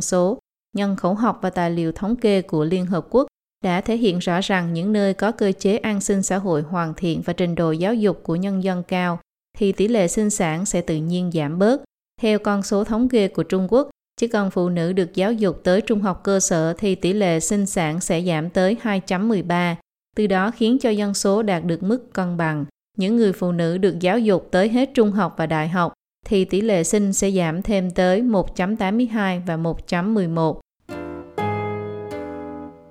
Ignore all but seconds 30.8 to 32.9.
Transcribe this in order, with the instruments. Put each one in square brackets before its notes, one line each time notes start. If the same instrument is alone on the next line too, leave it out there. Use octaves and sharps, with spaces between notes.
[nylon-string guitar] E2 D4 F4
[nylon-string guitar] G#2 E3 [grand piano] G#4 G#5
[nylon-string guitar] E2 D4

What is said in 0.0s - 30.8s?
số. Nhân khẩu học và tài liệu thống kê của Liên Hợp Quốc đã thể hiện rõ rằng những nơi có cơ chế an sinh xã hội hoàn thiện và trình độ giáo dục của nhân dân cao thì tỷ lệ sinh sản sẽ tự nhiên giảm bớt. Theo con số thống kê của Trung Quốc, chỉ cần phụ nữ được giáo dục tới trung học cơ sở thì tỷ lệ sinh sản sẽ giảm tới 2.13, từ đó khiến cho dân số đạt được mức cân bằng. Những người phụ nữ được giáo dục tới hết trung học và đại học thì tỷ lệ sinh sẽ giảm thêm tới 1.82 và 1.11.